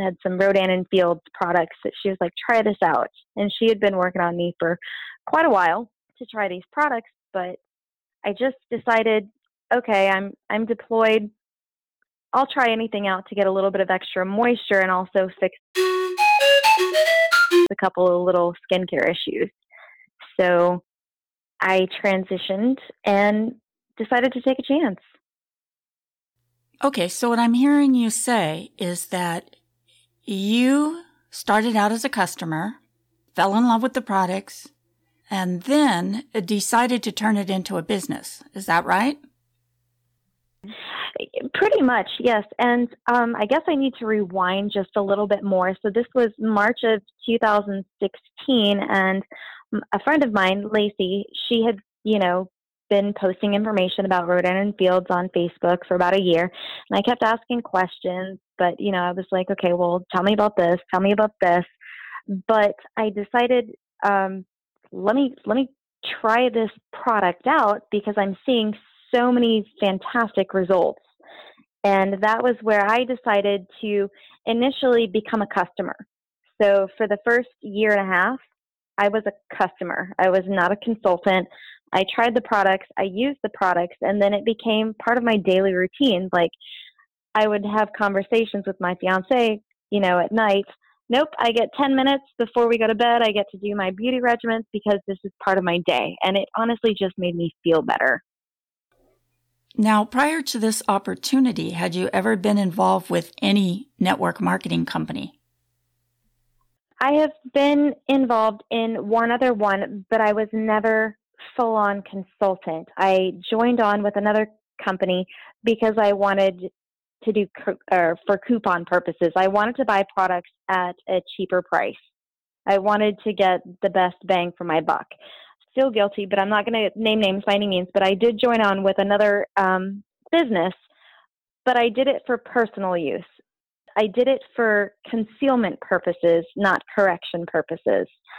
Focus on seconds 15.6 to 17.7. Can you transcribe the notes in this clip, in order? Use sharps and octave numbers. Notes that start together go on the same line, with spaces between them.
F#4
G#5
C#5
A5
F#4
D#5
E5
F6
F4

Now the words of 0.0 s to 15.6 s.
had some Rodan and Fields products that she was like, try this out, and she had been working on me for quite a while to try these products, but I just decided, okay, I'm I'm deployed. I'll try anything out to get a little bit of extra moisture and also fix